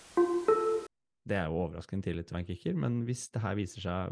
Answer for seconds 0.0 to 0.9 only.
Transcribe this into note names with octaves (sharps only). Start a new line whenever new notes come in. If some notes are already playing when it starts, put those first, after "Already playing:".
F4
A4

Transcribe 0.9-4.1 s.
Det er jo overraskende tidlig til å være kicker, men hvis det her viser seg